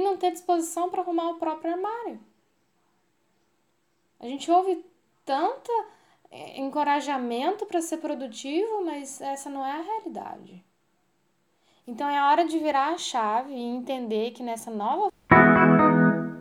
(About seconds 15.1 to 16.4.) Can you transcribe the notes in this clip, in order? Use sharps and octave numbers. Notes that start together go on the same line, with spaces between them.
E3 G#3 B3 E4 F#4
E4 F#4
D#4